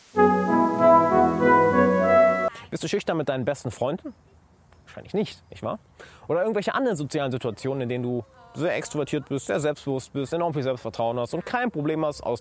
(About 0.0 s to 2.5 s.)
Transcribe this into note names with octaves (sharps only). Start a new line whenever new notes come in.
F#2 F#3 B3 G#4
B2 G#3 B3 E4
G#2 E3 B3 E4
E2 E3 G#3 B3 F#4
G#2 E3 B3 B4
F#2 F#3 B3 C#5
F#2 F#3 B3 E5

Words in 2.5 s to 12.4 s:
Bist du schüchtern mit deinen besten Freunden? Wahrscheinlich nicht, nicht wahr? Oder irgendwelche anderen sozialen Situationen, in denen du sehr extrovertiert bist, sehr selbstbewusst bist, enorm viel Selbstvertrauen hast und kein Problem hast, aus